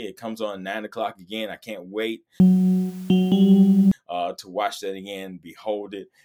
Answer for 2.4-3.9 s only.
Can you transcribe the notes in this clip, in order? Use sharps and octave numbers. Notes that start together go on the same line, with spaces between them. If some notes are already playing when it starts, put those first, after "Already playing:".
Already playing: F#3
F#3
G3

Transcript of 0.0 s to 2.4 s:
It comes on nine o'clock again. I can't wait